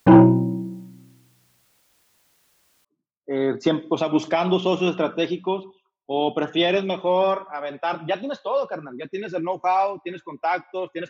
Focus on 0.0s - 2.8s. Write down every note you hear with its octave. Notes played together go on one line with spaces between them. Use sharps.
B2 F#3 C4 D#4 E4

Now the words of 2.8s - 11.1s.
eh, siempre, o sea, buscando socios estratégicos, o prefieres mejor aventar, ya tienes todo, carnal, ya tienes el know-how, tienes contactos, tienes